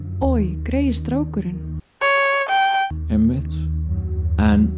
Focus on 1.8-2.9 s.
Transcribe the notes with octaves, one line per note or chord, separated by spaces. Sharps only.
C#5
G5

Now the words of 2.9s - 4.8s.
Einmitt. En